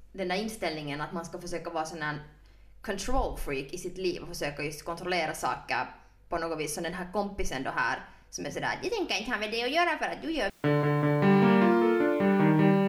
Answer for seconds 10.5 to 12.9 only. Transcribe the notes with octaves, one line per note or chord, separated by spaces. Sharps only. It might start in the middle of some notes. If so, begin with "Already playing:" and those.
D3
D3
D3
G3
A#3
F4
A4
D4
G3
D#3
G3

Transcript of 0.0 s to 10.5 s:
den där inställningen att man ska försöka vara sån här control freak i sitt liv och försöka just kontrollera saker på något vis som den här kompisen då här som är sådär jag tänker inte ha med det att göra för att du gör